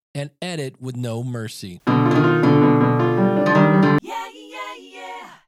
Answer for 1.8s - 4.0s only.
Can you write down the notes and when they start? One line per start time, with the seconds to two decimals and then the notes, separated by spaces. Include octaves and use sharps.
1.87 B2 D3
2.05 F4
2.11 D3
2.15 D#3
2.24 F4
2.43 B2 D3
2.62 B2
2.80 B2
2.99 F4
3.17 G3
3.37 D4
3.46 F3
3.55 D#3 G3
3.73 G3
3.82 D3 F3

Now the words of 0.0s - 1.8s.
and edit with no mercy.